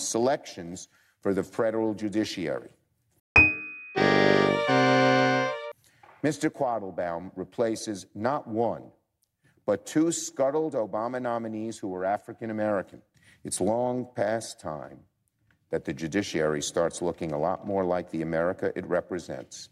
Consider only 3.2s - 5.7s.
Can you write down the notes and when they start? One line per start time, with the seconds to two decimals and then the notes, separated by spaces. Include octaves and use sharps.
3.36 D#7
3.97 G1 G#3 G4 A#4 D5
4.69 C3 C5 F#5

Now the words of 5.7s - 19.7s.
Mr. Quattlebaum replaces not one, but two scuttled Obama nominees who were African American. It's long past time that the judiciary starts looking a lot more like the America it represents.